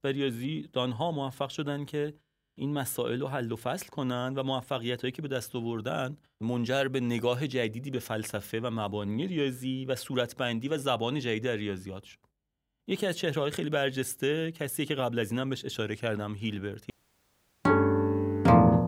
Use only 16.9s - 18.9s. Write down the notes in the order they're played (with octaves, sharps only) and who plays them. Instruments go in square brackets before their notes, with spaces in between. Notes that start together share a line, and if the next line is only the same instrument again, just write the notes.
[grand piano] G2 A3 [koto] C#4
[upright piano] E1 A2 [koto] F3 A#3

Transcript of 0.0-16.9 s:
و ریاضیدان ها موفق شدن که این مسائل رو حل و فصل کنن و موفقیت هایی که به دست آوردن منجر به نگاه جدیدی به فلسفه و مبانی ریاضی و صورتبندی و زبان جدید در ریاضیات شد. یکی از های خیلی برجسته کسی که قبل از اینم بهش اشاره کردم هیلبرت.